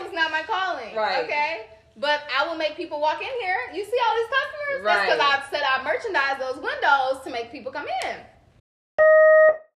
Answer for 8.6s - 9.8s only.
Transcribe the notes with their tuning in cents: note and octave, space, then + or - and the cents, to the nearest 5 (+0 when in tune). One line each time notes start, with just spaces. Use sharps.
D#5 +10